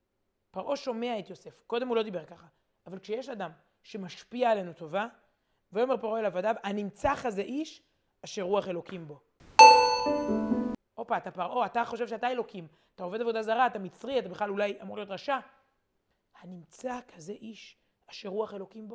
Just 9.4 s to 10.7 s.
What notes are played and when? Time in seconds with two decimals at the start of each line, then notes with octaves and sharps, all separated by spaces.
9.59 B4 A5
10.06 D4
10.28 A3
10.51 B3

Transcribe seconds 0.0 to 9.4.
פרעה שומע את יוסף, קודם הוא לא דיבר ככה, אבל כשיש אדם שמשפיע עלינו טובה, ויאמר פרעה אל עבדיו, הנמצח הזה איש אשר רוח אלוקים בו.